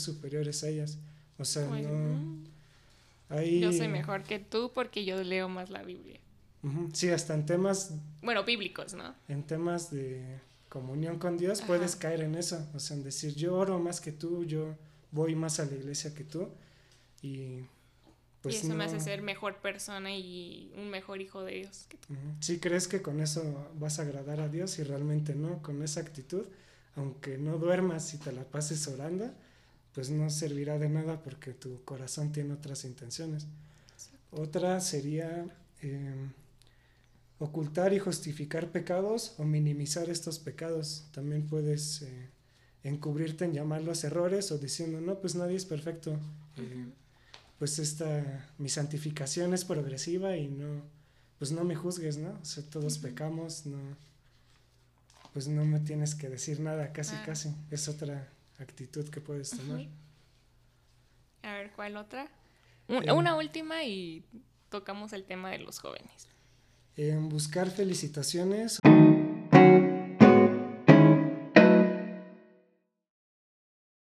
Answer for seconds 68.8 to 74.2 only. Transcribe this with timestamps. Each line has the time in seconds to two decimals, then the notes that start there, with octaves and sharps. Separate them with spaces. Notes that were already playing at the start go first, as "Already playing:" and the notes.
68.85 E2 D#3 F#3 A3 D#4
69.53 D#2 D#3 F#3 C#4 F#4
70.21 A2 G#3 B3 F#4 C#5
70.88 D#3 G#3 C#4 E4
71.56 F#3 A3 E4 B4 D#5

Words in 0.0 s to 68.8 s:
superiores a ellas. O sea, no... Yo soy mejor que tú porque yo leo más la Biblia. Sí, hasta en temas... Bueno, bíblicos, ¿no? En temas de comunión con Dios puedes caer en eso. O sea, en decir, yo oro más que tú, yo, voy más a la iglesia que tú y pues y eso me hace ser mejor persona y un mejor hijo de Dios. Que tú. Sí, crees que con eso vas a agradar a Dios y realmente no, con esa actitud, aunque no duermas y te la pases orando, pues no servirá de nada porque tu corazón tiene otras intenciones. Otra sería em, ocultar y justificar pecados o minimizar estos pecados. También puedes eh, encubrirte en llamar los errores o diciendo, no, pues nadie es perfecto. Eh, pues esta, mi santificación es progresiva y no, pues no me juzgues, ¿no? O sea, todos pecamos, no, pues no me tienes que decir nada, casi, casi. Es otra actitud que puedes tomar. A ver, ¿cuál otra? Em. Una última y tocamos el tema de los jóvenes. En buscar felicitaciones